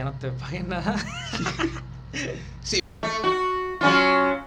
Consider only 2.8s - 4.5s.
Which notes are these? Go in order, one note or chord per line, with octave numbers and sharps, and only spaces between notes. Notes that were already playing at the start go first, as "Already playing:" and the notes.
A3
F#4
F#3 C#4 F4